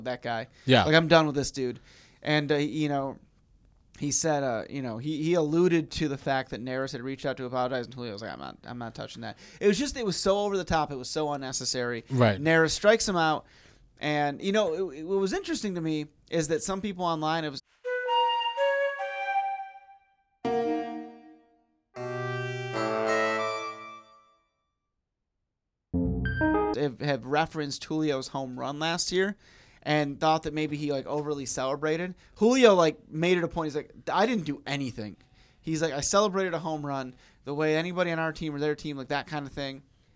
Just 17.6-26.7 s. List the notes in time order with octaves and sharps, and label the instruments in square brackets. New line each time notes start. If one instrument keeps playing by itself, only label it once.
[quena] B4
A#5
C#5
G5
[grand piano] A#3 [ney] F#5
[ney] D#4
[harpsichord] B2 [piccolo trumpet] G4
[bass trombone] A2 [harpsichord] E3 D4 E4
[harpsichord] A4 D#5 C6 [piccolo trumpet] E5
[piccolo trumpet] D6
[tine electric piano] F2
B1
G6
D#4
G#4